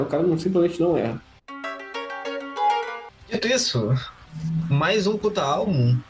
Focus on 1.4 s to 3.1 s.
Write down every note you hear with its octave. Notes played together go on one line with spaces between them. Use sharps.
C#4
G4 C#5 E5
G4
C#4 A#4 C#5
G4
C#4 A#4 C#5
C#4
G#4 B4
A#3 A#4
A#3 B4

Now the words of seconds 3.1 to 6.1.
Dito isso, mais um puta álbum.